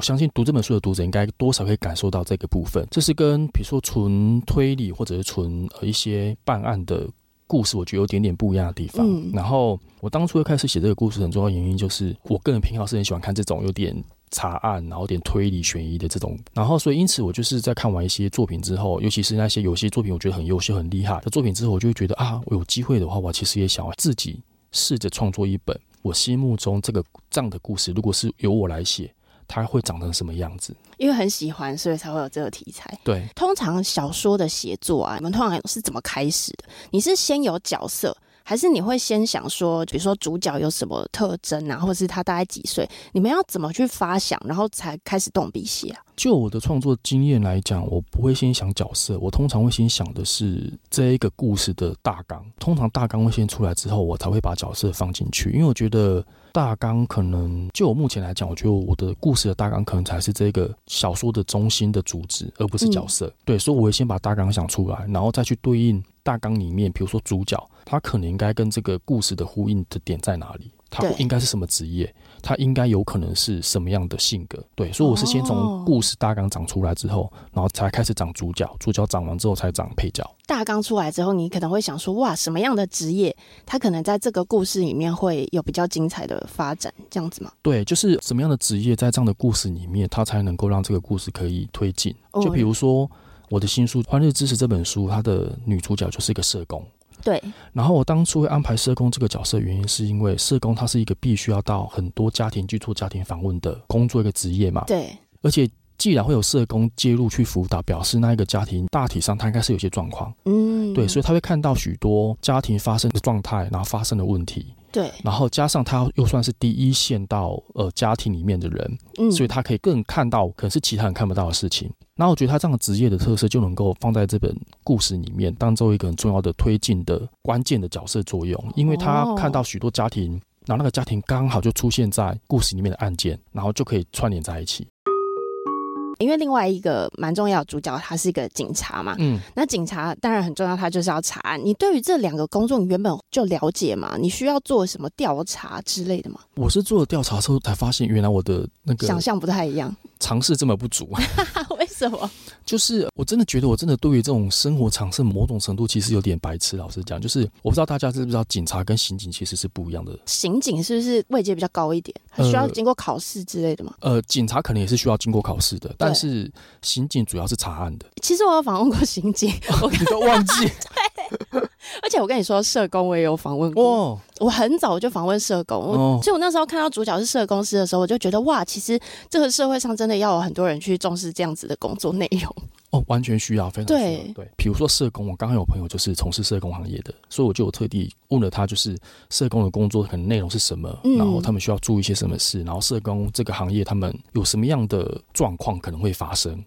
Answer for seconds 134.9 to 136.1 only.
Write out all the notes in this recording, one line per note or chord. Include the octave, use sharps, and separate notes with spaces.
G4 D#6
A#4
D4 C#6
D4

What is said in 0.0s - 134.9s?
我相信读这本书的读者应该多少可以感受到这个部分。这是跟比如说纯推理或者是纯呃一些办案的。故事我觉得有点点不一样的地方。嗯、然后我当初开始写这个故事很重要的原因就是，我个人偏好是很喜欢看这种有点查案，然后有点推理悬疑的这种。然后所以因此我就是在看完一些作品之后，尤其是那些有些作品我觉得很优秀、很厉害的作品之后，我就会觉得啊，我有机会的话，我其实也想要自己试着创作一本我心目中这个这样的故事。如果是由我来写。它会长成什么样子？因为很喜欢，所以才会有这个题材。对，通常小说的写作啊，你们通常是怎么开始的？你是先有角色，还是你会先想说，比如说主角有什么特征啊，或者是他大概几岁？你们要怎么去发想，然后才开始动笔写啊？就我的创作经验来讲，我不会先想角色，我通常会先想的是这一个故事的大纲。通常大纲会先出来之后，我才会把角色放进去，因为我觉得。大纲可能就我目前来讲，我觉得我的故事的大纲可能才是这个小说的中心的主旨，而不是角色。嗯、对，所以我会先把大纲想出来，然后再去对应大纲里面，比如说主角，他可能应该跟这个故事的呼应的点在哪里。他应该是什么职业？他应该有可能是什么样的性格？对，所以我是先从故事大纲长出来之后，然后才开始长主角，主角长完之后才长配角。大纲出来之后，你可能会想说：哇，什么样的职业，他可能在这个故事里面会有比较精彩的发展，这样子吗？对，就是什么样的职业在这样的故事里面，他才能够让这个故事可以推进。就比如说我的新书《欢乐知识》这本书，它的女主角就是一个社工。对，然后我当初会安排社工这个角色，原因是因为社工他是一个必须要到很多家庭去做家庭访问的工作一个职业嘛。对，而且既然会有社工介入去辅导，表示那一个家庭大体上他应该是有些状况。嗯，对，所以他会看到许多家庭发生的状态，然后发生的问题。对，然后加上他又算是第一线到呃家庭里面的人，嗯，所以他可以更看到可能是其他人看不到的事情。然后我觉得他这样的职业的特色就能够放在这本故事里面，当做一个很重要的推进的关键的角色作用，因为他看到许多家庭。然后那个家庭刚好就出现在故事里面的案件，然后就可以串联在一起。